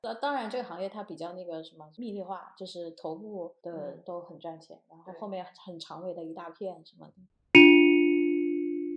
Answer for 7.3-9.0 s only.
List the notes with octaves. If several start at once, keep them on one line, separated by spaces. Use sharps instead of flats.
D4 F4 C#7 D#7 F7